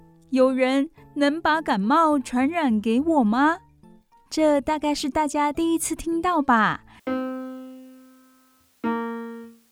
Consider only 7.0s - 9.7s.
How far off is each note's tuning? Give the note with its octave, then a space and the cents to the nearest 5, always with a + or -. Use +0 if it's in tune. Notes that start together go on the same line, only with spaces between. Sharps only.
C4 -20
A#3 -15